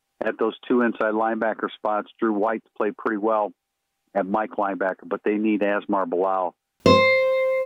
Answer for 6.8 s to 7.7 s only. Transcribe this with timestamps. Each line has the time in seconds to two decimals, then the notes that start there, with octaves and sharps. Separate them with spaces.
6.86 C5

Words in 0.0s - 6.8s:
at those two inside linebacker spots. Drew White's played pretty well at Mike linebacker, but they need Asmar Bilal